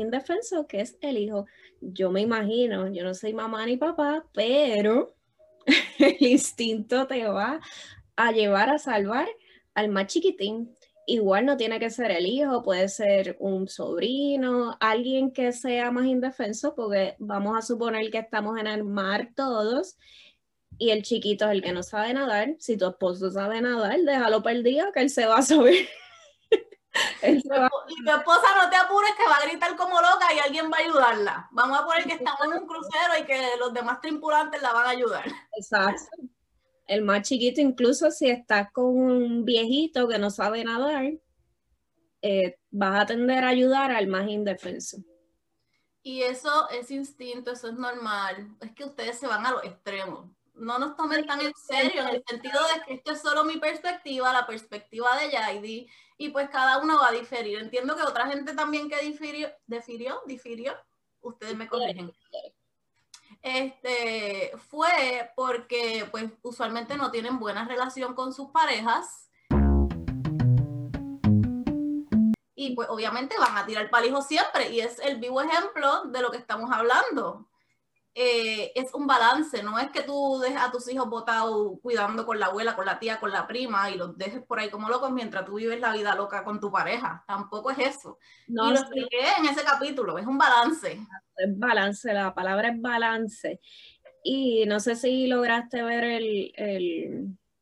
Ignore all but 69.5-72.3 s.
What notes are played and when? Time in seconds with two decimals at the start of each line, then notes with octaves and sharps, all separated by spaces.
69.51 C#2
69.90 E2
70.08 C3
70.25 D#3
70.40 B2
70.57 D3
70.94 C#4
71.24 G#2
71.43 B3
71.67 D4
72.12 A3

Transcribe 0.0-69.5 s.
indefenso, que es el hijo. Yo me imagino, yo no soy mamá ni papá, pero el instinto te va a llevar a salvar al más chiquitín. Igual no tiene que ser el hijo, puede ser un sobrino, alguien que sea más indefenso, porque vamos a suponer que estamos en el mar todos y el chiquito es el que no sabe nadar. Si tu esposo sabe nadar, déjalo perdido que él se va a subir. Y tu esposa no te apures que va a gritar como loca y alguien va a ayudarla. Vamos a poner que estamos en un crucero y que los demás tripulantes la van a ayudar. Exacto. El más chiquito, incluso si estás con un viejito que no sabe nadar, eh, vas a tender a ayudar al más indefenso. Y eso es instinto, eso es normal. Es que ustedes se van a los extremos no nos tomen tan en serio en el sentido de que esto es solo mi perspectiva, la perspectiva de Yaidi, y pues cada uno va a diferir. Entiendo que otra gente también que difirió, difirió, difirió, ustedes me corrigen. Este fue porque pues usualmente no tienen buena relación con sus parejas